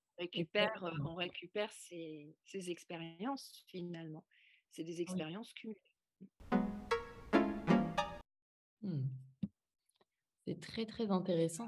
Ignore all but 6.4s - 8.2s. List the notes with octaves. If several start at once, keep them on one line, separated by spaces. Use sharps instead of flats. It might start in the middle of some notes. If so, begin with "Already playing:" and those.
F#3 G#3 B3
A#4 C#6 E6 G#6 B6
G#3 A3 C#4 E4 F4
E3 F3 G3 A#3 C#4
D5 G#5 A#5 D6 D#6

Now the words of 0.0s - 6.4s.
on récupère, on récupère ces, expériences finalement. C'est des expériences cumulées.